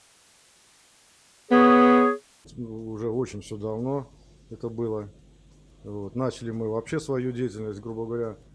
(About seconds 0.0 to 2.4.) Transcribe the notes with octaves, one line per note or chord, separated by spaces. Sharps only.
B3 G#4 C#5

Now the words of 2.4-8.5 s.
уже очень все давно это было. Вот. Начали мы вообще свою деятельность, грубо говоря,